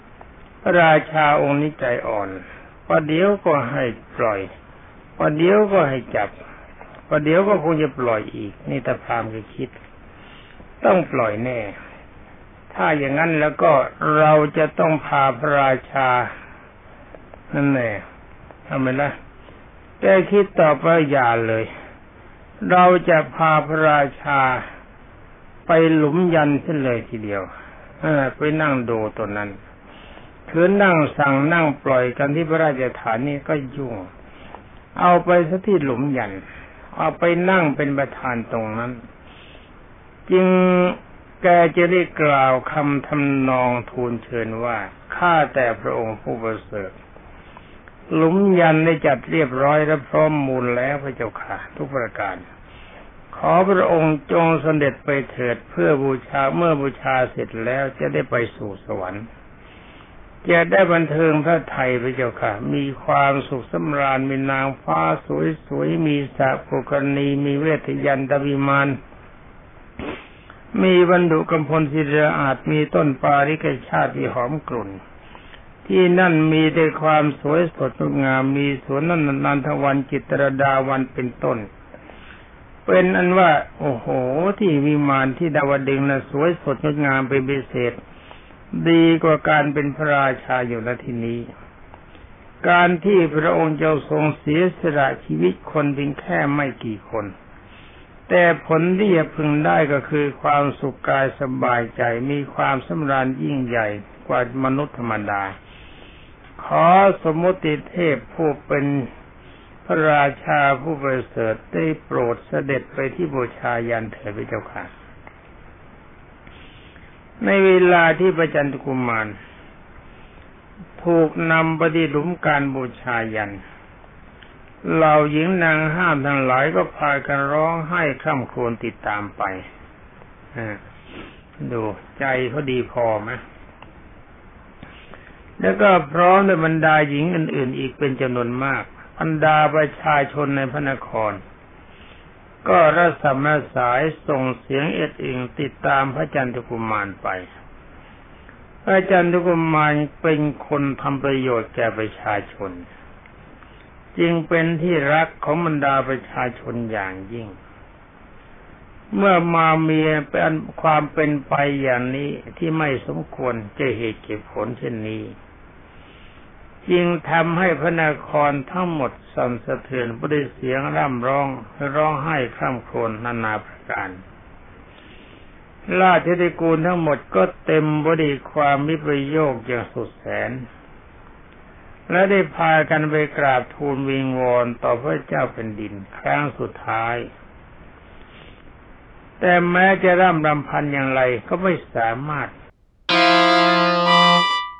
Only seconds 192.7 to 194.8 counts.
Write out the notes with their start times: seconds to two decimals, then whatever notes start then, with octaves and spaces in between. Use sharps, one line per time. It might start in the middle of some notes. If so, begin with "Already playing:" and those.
193.10 F3 E4 F5
194.07 B5 D6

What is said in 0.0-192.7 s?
พระราชาองค์นี้ใจอ่อนประเดี๋ยวก็ให้ปล่อยประเดี๋ยวก็ให้จับประเดี๋ยวก็คงจะปล่อยอีก นี่ตาพามก็คิดต้องปล่อยแน่ถ้าอย่างนั้นแล้วก็เราจะต้องพาพระราชานั่นแน่ทำไมล่ะแกคิดต่อไปอย่าเลยเราจะพาพระราชาไปหลุมยันขึ้นเลยทีเดียวอไปนั่งดูตัวนั้นคือนั่งสั่งนั่งปล่อยกันที่พระราชฐานนี่ก็ยุ่งเอาไปสที่หลุมยันเอาไปนั่งเป็นประธานตรงนั้นจึงแกจะได้กล่าวคำทำนองทูลเชิญว่าข้าแต่พระองค์ผู้ประเสริฐหลุมยันได้จัดเรียบร้อยและพร้อมมูลแล้วพระเจ้าค่ะ ทุกประการขอพระองค์จงสเสด็จไปเถิดเพื่อบูชาเมื่อบูชาเสร็จแล้วจะได้ไปสู่สวรรค์จะได้บันเทิงพระไทยพระเจ้าค่ะ มีความสุขสำราญมีนางฟ้าสวยๆ มีสระปุกณีมีเวทยันตวิมานมีบรรดุกำพลศิระอาจมีต้นปาริกชาติที่หอมกลุ่นที่นั่นมีแต่ความสวยสดงามมีสวนนันนันทวันจิตรดาวันเป็นต้นเป็นอันว่า โอ้โหที่วิมานที่ดาวดึงนะ่ะสวยสดงดงามเป็นพิเศษดีกว่าการเป็นพระราชาอยู่ณที่นี้การที่พระองค์เจ้าทรงเสียสละชีวิตคนเพียงแค่ไม่กี่คนแต่ผลที่จะพึงได้ก็คือความสุขกายสบายใจมีความสำราญยิ่งใหญ่กว่ามนุษย์ธรรมดาขอสมมติเทพผู้เป็นพระราชาผู้ประเสริฐได้โปรดเสด็จไปที่บูชายันเถิดพระเจ้าค่ะในเวลาที่พระจันทกุมารถูกนำปที่หลุมการบูชายันเหล่าหญิงนางห้ามทั้งหลายก็พากันร้องไห้ข้ามโครนติดตามไปดูใจเขาดีพอไหมแล้วก็พร้อมด้วยบรรดาหญิงอื่น ๆ อีกเป็นจำนวนมากบรรดาประชาชนในพระนครก็รัศมีสายส่งเสียงเอ็ดอิงติดตามพระจันทกุมารไปพระจันทกุมารเป็นคนทำประโยชน์แก่ประชาชนจึงเป็นที่รักของบรรดาประชาชนอย่างยิ่งเมื่อมามีเป็นความเป็นไปอย่างนี้ที่ไม่สมควรจะเหตุเก็บผลเช่นนี้จึงทำให้พระนครทั้งหมดสั่นสะเทือนบริเสียงร่ำร้องร้องไห้ข้ามโครนนานาประการราชธิกูลทั้งหมดก็เต็มบริความมิประโยคอย่างสุดแสนและได้พากันไปกราบทูลวิงวอนต่อพระเจ้าแผ่นดินครั้งสุดท้ายแต่แม้จะร่ำรำพันอย่างไรก็ไม่สามารถ